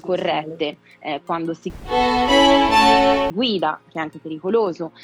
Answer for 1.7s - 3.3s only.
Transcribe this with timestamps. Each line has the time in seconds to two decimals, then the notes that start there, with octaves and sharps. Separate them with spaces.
1.86 B3 F#4 A4
2.28 C#4 E4 A4 B5
2.70 A3 C#4 F#4 A4 A5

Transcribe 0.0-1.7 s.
corrette, eh, quando si